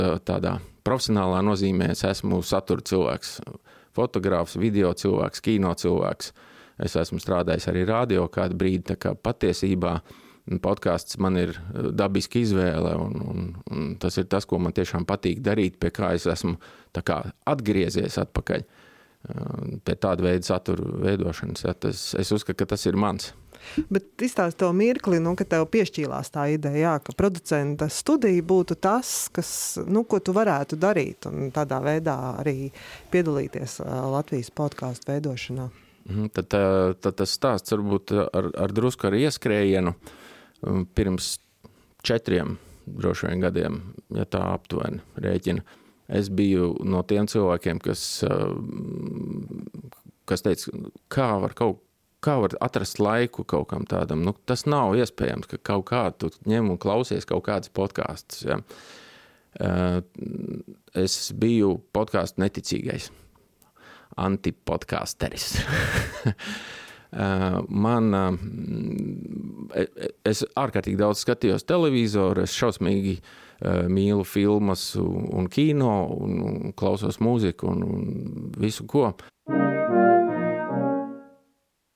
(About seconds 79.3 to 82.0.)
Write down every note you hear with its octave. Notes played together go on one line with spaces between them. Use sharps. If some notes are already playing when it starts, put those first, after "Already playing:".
C#3 G3 A#3 D#4
A#2 G3 A#3 F4
A#2 F3 A#3 D#4
C3 G3 A#3 C#4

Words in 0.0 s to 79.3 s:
tādā profesionālā nozīmē es esmu satura cilvēks, fotogrāfs, video cilvēks, kino cilvēks. Es esmu strādājis arī radio kādu brīdi, tā kā patiesībā Podkāsts man ir dabiska izvēle, un, un, un tas ir tas, ko man tiešām patīk darīt, pie kā es esmu kā atgriezies atpakaļ pie tāda veida satura veidošanas. Ja, tas, es uzskatu, ka tas ir mans. Bet izstāst to mirkli, nu, ka tev piešķīlās tā ideja, jā, ka producenta studija būtu tas, kas, nu, ko tu varētu darīt un tādā veidā arī piedalīties Latvijas podkāstu veidošanā. Mhm, tad, tad tas stāsts varbūt ar, ar drusku ar ieskrējienu pirms četriem droši vien gadiem, ja tā aptuveni rēķina. Es biju no tiem cilvēkiem, kas, kas teica, kā var kaut kā var atrast laiku kaut kam tādam. Nu, tas nav iespējams, ka kaut kā tu ņem un klausies kaut kādas podkāstus. Ja. Eh, es biju podkāstu neticīgais, antipodkāsteris. Eh, man, eh, es ārkārtīgi daudz skatījos televizoru, es šausmīgi Eh, mīlu filmas un kino, un klausos mūziku un, un visu ko.